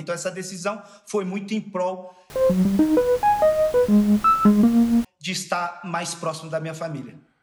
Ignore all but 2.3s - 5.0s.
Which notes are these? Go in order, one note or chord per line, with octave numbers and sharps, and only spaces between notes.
C5
F#3
G3
D#4
B4
G#5
D#5
B4
G#3
E6
G#3
A#3